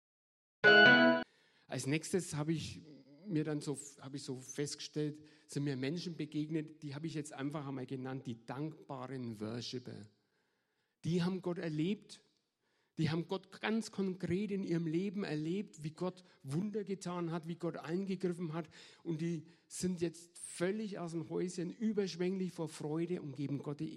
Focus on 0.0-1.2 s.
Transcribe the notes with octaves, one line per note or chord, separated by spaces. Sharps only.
G#3 E4 F5 F#6
B3 E4